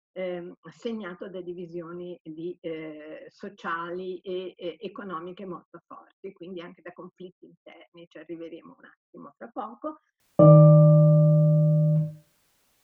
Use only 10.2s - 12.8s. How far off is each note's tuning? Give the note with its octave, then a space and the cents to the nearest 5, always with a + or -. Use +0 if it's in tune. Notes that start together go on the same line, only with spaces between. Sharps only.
D#3 +0 D5 +15